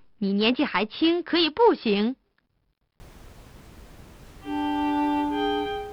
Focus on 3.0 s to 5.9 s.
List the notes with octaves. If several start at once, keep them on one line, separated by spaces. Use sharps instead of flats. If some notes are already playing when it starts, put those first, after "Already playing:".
D4 G4
G#4 G5